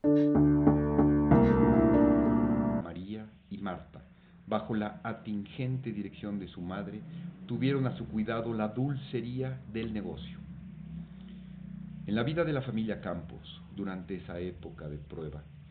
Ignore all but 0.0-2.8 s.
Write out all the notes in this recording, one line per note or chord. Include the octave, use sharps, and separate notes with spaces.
D3 D4
D2
D2
D2
C2 A#3
A#3
A#2
E4
A#2 D4
A#2